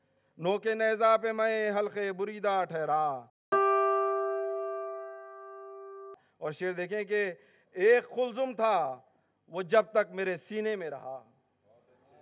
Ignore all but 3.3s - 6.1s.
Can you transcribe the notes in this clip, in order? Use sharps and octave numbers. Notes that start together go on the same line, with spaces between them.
G4 E5